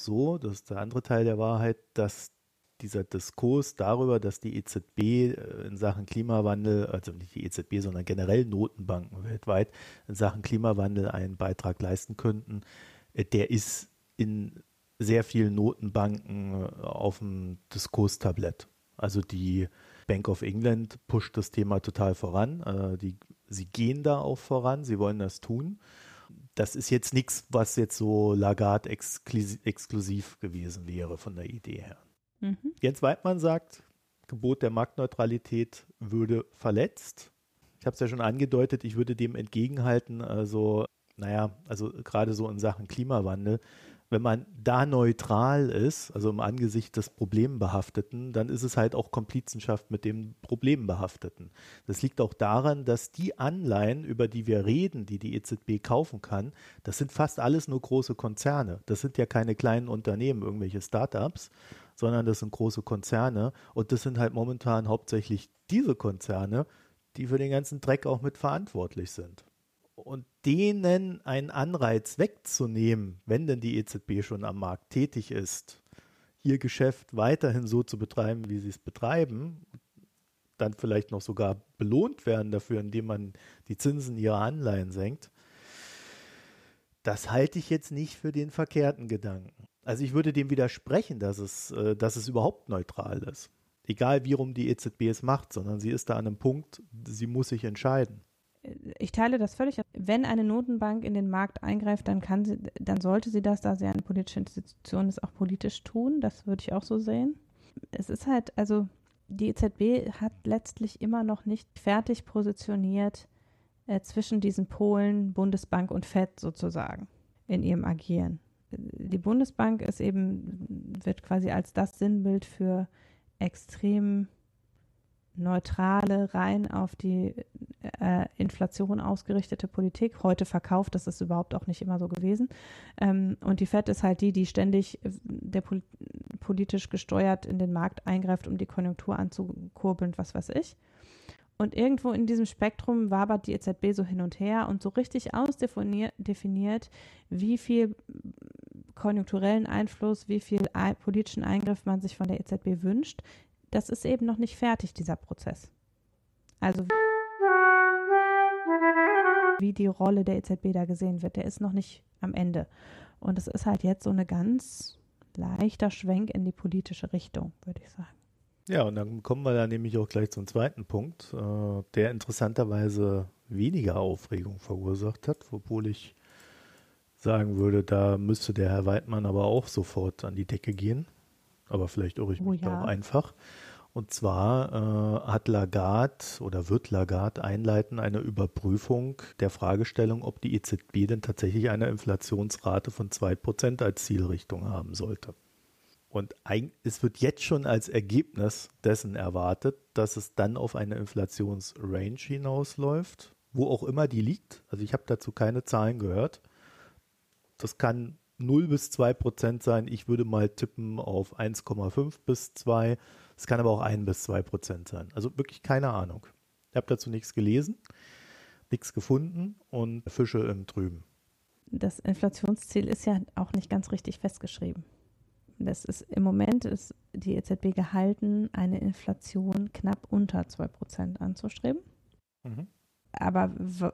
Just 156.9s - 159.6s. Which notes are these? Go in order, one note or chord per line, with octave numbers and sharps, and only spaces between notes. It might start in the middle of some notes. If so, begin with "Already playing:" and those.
Already playing: A4
G4
F#4
G4
E4
E4
E4
G#4
G4
F#4
G4
F#4